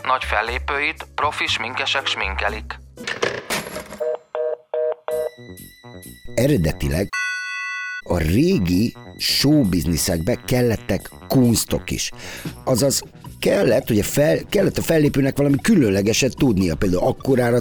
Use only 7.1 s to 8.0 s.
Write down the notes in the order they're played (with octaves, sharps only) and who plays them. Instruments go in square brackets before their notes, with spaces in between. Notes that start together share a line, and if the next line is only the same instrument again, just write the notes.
[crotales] C#6 F#6 B6 E7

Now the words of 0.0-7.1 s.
nagy fellépőit profi sminkesek sminkelik. Eredetileg